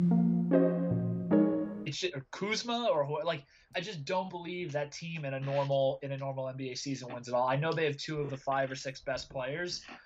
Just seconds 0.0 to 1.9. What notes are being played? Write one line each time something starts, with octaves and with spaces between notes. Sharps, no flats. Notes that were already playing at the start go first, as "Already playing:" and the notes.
Already playing: F3
A#3
C#4 F#4 C5 D#5
A#2
G#3 D#4 A#4 C#5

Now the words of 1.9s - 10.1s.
it's just, Kuzma or like I just don't believe that team in a normal in a normal NBA season wins at all. I know they have two of the five or six best players.